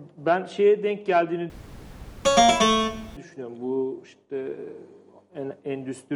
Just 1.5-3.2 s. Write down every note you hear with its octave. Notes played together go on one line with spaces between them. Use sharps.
C#4
A#3
E4
A3